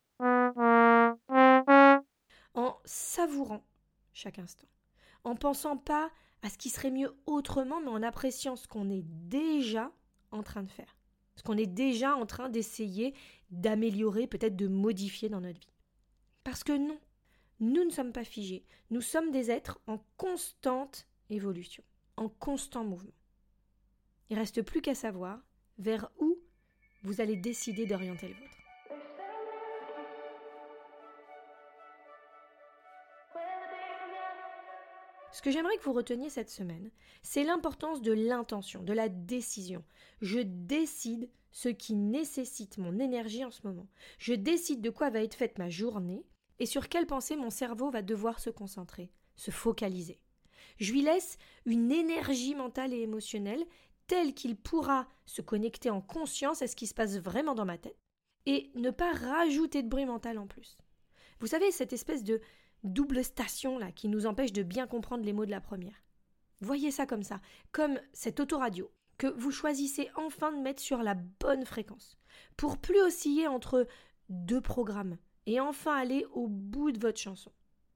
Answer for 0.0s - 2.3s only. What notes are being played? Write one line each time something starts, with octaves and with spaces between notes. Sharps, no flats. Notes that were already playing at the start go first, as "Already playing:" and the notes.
B3
A#3
C4
C#4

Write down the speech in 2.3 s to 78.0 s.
en savourant chaque instant, en pensant pas à ce qui serait mieux autrement, mais en appréciant ce qu'on est déjà en train de faire, ce qu'on est déjà en train d'essayer d'améliorer, peut-être de modifier dans notre vie. Parce que non, nous ne sommes pas figés, nous sommes des êtres en constante évolution, en constant mouvement. Il reste plus qu'à savoir vers où vous allez décider d'orienter le vôtre. Ce que j'aimerais que vous reteniez cette semaine, c'est l'importance de l'intention, de la décision. Je décide ce qui nécessite mon énergie en ce moment. Je décide de quoi va être faite ma journée et sur quelle pensée mon cerveau va devoir se concentrer, se focaliser. Je lui laisse une énergie mentale et émotionnelle tel qu'il pourra se connecter en conscience à ce qui se passe vraiment dans ma tête, et ne pas rajouter de bruit mental en plus. Vous savez, cette espèce de double station là qui nous empêche de bien comprendre les mots de la première. Voyez ça comme ça, comme cette autoradio que vous choisissez enfin de mettre sur la bonne fréquence, pour plus osciller entre deux programmes, et enfin aller au bout de votre chanson.